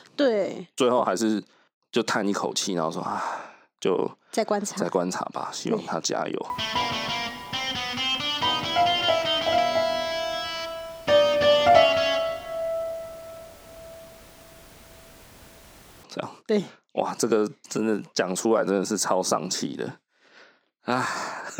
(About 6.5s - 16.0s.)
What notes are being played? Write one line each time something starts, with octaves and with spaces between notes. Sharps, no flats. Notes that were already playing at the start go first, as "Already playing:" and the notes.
Already playing: B5
A3
A#3 B5
A3
A#3
C4
B3
C4
D4
D#4 B5
E4
F5
F4
F4
E4 E5
D#4
E4 E5
F5
E4
E5
D#4 D5
D4 D5
F5
C#4 E5
C#4